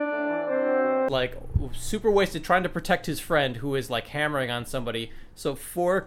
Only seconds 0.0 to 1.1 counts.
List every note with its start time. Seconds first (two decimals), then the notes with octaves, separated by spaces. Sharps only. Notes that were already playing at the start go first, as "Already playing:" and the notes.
Already playing: D4 D5
0.11 A2
0.29 E3
0.46 C3 C4 C5
0.65 F#3
0.83 B2